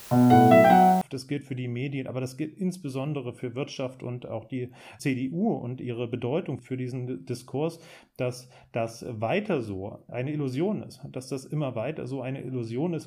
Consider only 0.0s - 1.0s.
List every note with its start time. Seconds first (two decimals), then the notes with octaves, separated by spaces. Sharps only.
0.11 B2
0.30 A2 F#5
0.50 F#3 E5
0.64 G5
0.70 F#3 F#5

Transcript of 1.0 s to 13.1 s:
Das gilt für die Medien, aber das gilt insbesondere für Wirtschaft und auch die CDU und ihre Bedeutung für diesen Diskurs, dass das weiter so eine Illusion ist, dass das immer weiter so eine Illusion ist.